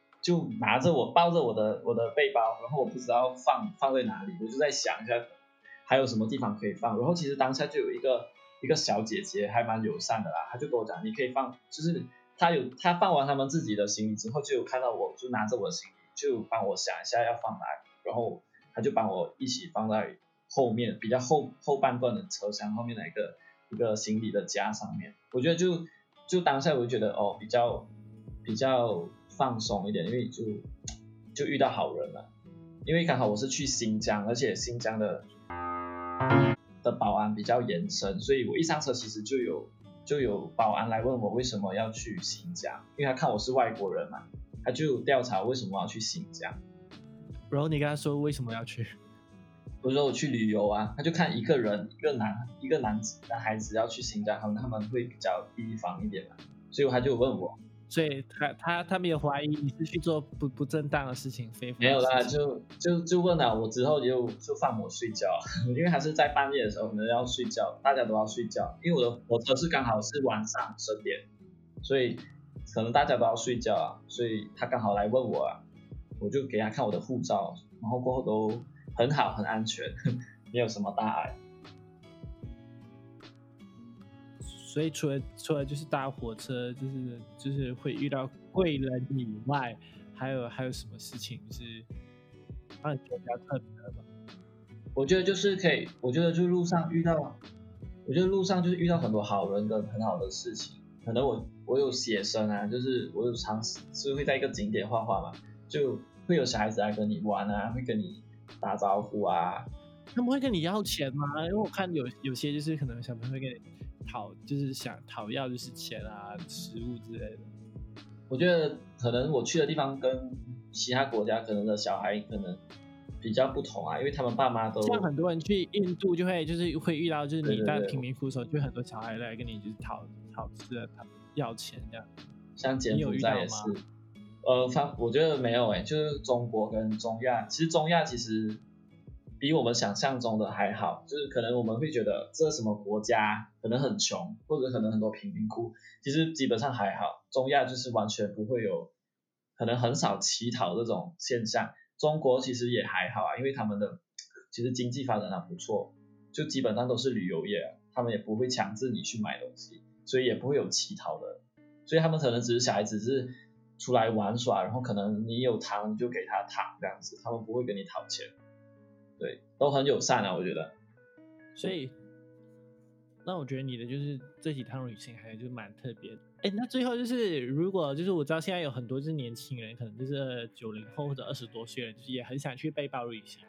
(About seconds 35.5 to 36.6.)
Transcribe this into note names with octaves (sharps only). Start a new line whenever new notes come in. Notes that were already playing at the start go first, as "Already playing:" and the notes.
Already playing: F2
C3
A#2 C#3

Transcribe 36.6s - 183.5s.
的保安比较严深，所以我一上车其实就有。就有保安来问我为什么要去新疆，因为他看我是外国人嘛，他就调查为什么要去新疆。然后你跟他说为什么要去？我说我去旅游啊，他就看一个人，一个男一个男子男孩子要去新疆，他们他们会比较提防一点嘛，所以他就问我，所以他他他没有怀疑你是去做不不正当的事情，非法没有啦，就就就问了我之后就就放我睡觉，因为还是在半夜的时候可能要睡觉，大家都要睡觉，因为我的火车是刚好是晚上十点，所以可能大家都要睡觉啊，所以他刚好来问我啊，我就给他看我的护照，然后过后都很好很安全，没有什么大碍。所以除了除了就是搭火车，就是就是会遇到贵人以外，还有还有什么事情是让你觉得比较特别的吗？我觉得就是可以，我觉得就路上遇到，我觉得路上就是遇到很多好人跟很好的事情。可能我我有写生啊，就是我有尝试是会在一个景点画画嘛，就会有小孩子来跟你玩啊，会跟你打招呼啊。他们会跟你要钱吗？因为我看有有些就是可能小朋友会跟你讨，就是想讨要就是钱啊、食物之类的。我觉得可能我去的地方跟其他国家可能的小孩可能比较不同啊，因为他们爸妈都像很多人去印度就会就是会遇到就是你在对对对贫民窟的时候，就很多小孩来跟你就是讨讨吃的、讨要钱这样。像柬埔寨也是，呃，方我觉得没有诶、就是中国跟中亚，其实中亚其实比我们想象中的还好，就是可能我们会觉得这什么国家可能很穷，或者可能很多贫民窟，其实基本上还好，中亚就是完全不会有，可能很少乞讨这种现象。中国其实也还好啊，因为他们的其实经济发展的不错，就基本上都是旅游业，他们也不会强制你去买东西，所以也不会有乞讨的。所以他们可能只是小孩子是出来玩耍，然后可能你有糖你就给他糖这样子，他们不会跟你讨钱，对，都很友善啊，我觉得。所以，那我觉得你的就是这几趟旅行还就是蛮特别的。哎，那最后就是如果就是我知道现在有很多就是年轻人，可能就是九零后或者二十多岁人，就是也很想去背包旅行。